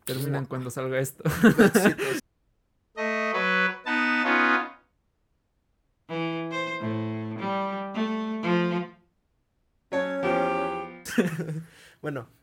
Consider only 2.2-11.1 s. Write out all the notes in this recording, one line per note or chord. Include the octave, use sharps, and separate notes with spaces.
A3 D#5
F#3 B4
B3 D#4 A5
B3 C#4 D#4 F4
E3
C5
A2
G3
A3
F3
F#3 C#4 C#5 A5
E2 F3 B3 G4